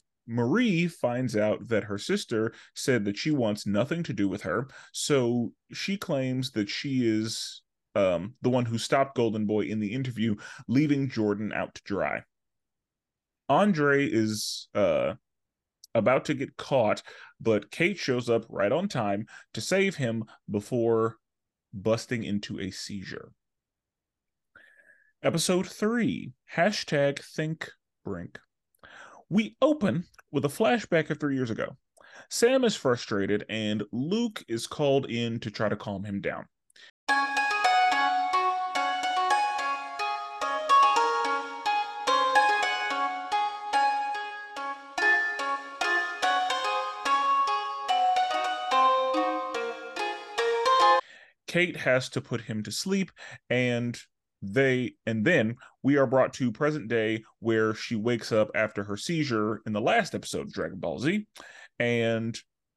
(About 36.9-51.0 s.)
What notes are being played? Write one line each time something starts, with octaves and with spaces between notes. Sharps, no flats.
C#4 G#5
G#5
G#4
F#5
C#4 F#5
F#4
C#4 F#5
F#5
F#4
G#5
C#4 F5
G#4
C#4 D#5
C#5
G#4
A#4
C#4
G#4
C#4 C5
G#5
G#4
F#5
C#4
G#4
C#4 G#5
G#4
C#4
F4 G#4
C#4
F4 G#4
C#4 F#5
C5
G#4
C#4 C#5
G#4
C4 F#5
F#5
D#4 F#4
F#5
C4 C5
D#4 F#4
A#3
F4 G#4
A#3 A#4
C5
F4 G#4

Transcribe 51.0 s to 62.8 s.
Cate has to put him to sleep, and they and then we are brought to present day where she wakes up after her seizure in the last episode of Dragon Ball Z, and